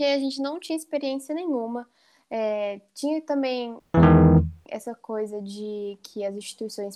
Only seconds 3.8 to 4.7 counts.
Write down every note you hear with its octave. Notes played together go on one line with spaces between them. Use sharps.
E2 D#3 E3 G#3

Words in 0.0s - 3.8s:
a gente não tinha experiência nenhuma. É, tinha também